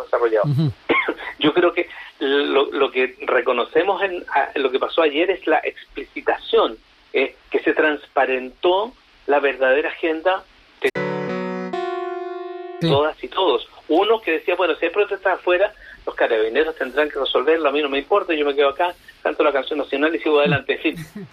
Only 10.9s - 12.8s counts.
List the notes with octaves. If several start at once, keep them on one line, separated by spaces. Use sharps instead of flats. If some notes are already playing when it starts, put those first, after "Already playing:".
D3 F#3 B4 B6
F#3 B3
F4 F#4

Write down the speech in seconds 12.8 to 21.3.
todas y todos. Uno que decía, bueno, si hay protestas afuera, los carabineros tendrán que resolverlo, a mí no me importa, yo me quedo acá, canto la canción nacional y sigo adelante. En fin,